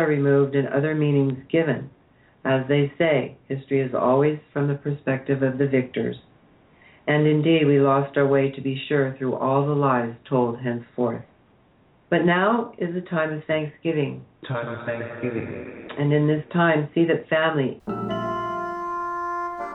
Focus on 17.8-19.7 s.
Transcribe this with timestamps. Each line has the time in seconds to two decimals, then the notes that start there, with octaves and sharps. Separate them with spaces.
17.87 A#1 G3 E6
18.09 F4 E5 F#7
19.59 G3 A#3 D4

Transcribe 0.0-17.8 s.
are removed and other meanings given. As they say, history is always from the perspective of the victors. And indeed, we lost our way to be sure through all the lies told henceforth. But now is the time of thanksgiving, Time of Thanksgiving. and in this time, see that family